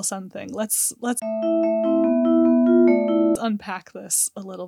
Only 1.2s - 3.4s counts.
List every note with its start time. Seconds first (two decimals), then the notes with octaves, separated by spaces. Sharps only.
1.22 A3 E5
1.42 E4 E5
1.63 A3 E5
1.84 C4 E4
2.04 B3
2.25 E4
2.45 B3
2.66 F4
2.88 A3 D5
3.08 E4